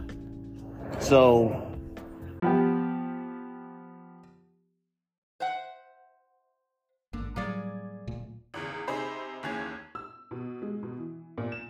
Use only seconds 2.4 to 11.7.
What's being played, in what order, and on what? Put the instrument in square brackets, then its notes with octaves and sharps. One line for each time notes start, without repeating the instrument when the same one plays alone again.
[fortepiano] F3 B3 G4
[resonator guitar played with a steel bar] C5 E5 F#5
[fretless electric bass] G#1 G2 A#3 [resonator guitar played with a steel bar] D3
[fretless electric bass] A2 F#3 G3 [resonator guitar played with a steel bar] A#3 G#4 D5
[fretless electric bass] D1 A#2 A3
[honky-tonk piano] G#1 E2 C#3
C3 D#4 G#4 C5 B5 C7
F#1 D#2 E3 C#4 G#4 G#6
E6
B2
G#3
B2
E3
A#2
E7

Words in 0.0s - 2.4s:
So